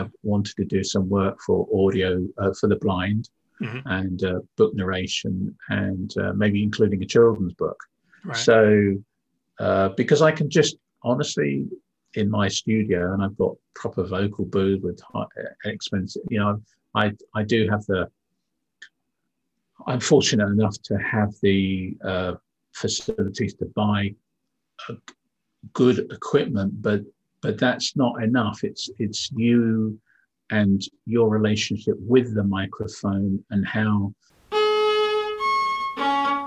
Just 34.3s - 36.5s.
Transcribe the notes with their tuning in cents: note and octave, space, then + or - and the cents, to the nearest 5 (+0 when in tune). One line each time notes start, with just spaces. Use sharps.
G#4 +40
C#6 -30
C#4 +15